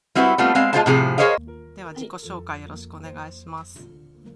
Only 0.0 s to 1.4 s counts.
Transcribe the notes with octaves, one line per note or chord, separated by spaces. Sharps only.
G3 C4 E4 F#4 G4 B4
G3 A3 B3 C4 F4
G#3 C4 F5
G#3 F4 G#4 C5 F5 A5
A2 C3 F3 G#4
G#4 A#4 C5 C#5 D#5 F5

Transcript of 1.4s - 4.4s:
では自己紹介よろしくお願いします。